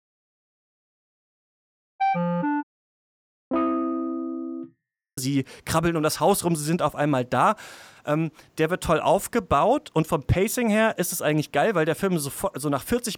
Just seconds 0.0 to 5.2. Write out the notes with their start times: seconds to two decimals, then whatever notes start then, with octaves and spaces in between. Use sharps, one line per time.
2.01 G5
2.15 F3
2.43 D4
3.51 C4 E4 D#6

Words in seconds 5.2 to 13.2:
sie krabbeln um das Haus rum, sie sind auf einmal da. Ähm, der wird toll aufgebaut und vom Pacing her ist es eigentlich geil, weil der Film so, so nach 40